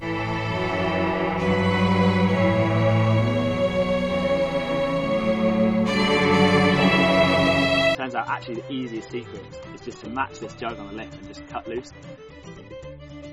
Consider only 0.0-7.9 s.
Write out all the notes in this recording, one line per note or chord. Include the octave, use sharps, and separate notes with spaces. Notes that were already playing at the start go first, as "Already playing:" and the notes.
Already playing: A2 E3 A4
F#2 E3
G2 F#3 B4
A2 E3 C#5
E2 B2 F#3
E2 C#3 E3
A2 F#3
G2 D3 F#3 D5
D5
F#2 C#3 E3 E5